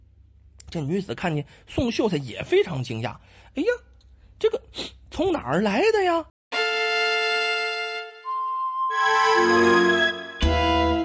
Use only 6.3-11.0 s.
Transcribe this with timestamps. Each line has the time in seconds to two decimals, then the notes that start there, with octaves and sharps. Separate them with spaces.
6.52 A4 F5
8.25 C6
8.89 A4 G5 B5 G#6
9.35 F#2 A#3 F4 D#6
9.80 E5
10.42 D#2 A2 B4 E5 F5